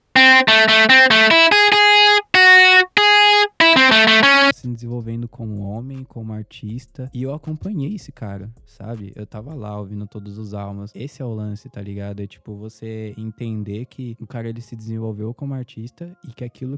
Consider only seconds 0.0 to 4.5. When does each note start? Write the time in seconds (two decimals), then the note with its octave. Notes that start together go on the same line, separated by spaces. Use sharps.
0.16 C4
0.48 A3
0.69 A3
0.90 C4
1.11 A3
1.31 E4
1.52 G#4
1.72 G#4
2.35 F#4
2.97 G#4
3.61 E4
3.76 C4
3.92 A3
4.07 A3
4.23 C#4